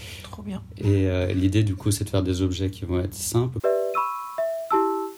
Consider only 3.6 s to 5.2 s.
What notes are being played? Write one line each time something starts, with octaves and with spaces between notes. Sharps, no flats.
G4 B4 D5 E5
B5 C#6 E6 D#7
E5
E4 G4 A5 E6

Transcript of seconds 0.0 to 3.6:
Bien. Et euh, l'idée, du coup, c'est de faire des objets qui vont être simples.